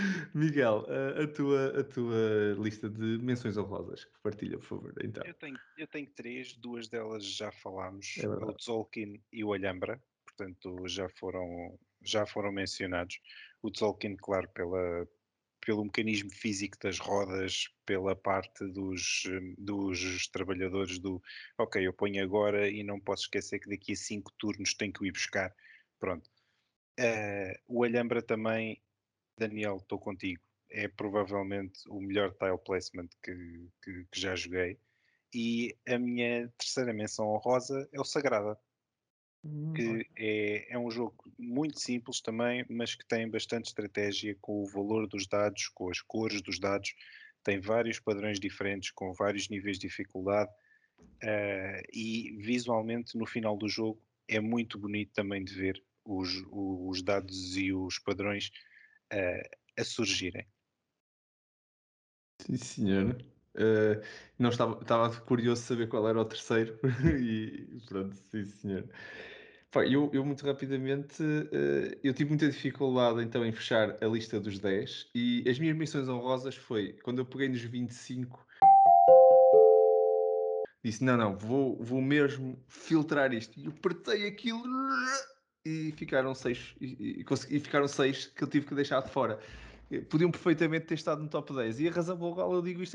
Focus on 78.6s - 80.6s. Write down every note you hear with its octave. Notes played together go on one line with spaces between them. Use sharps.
G5
F5
C5
C5
A4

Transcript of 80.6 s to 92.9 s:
disse não, não, vou, vou mesmo filtrar isto. E eu apertei aquilo e ficaram seis e, e, e ficaram seis que eu tive que deixar de fora. Podiam perfeitamente ter estado no top 10 e a razão pela qual eu digo isto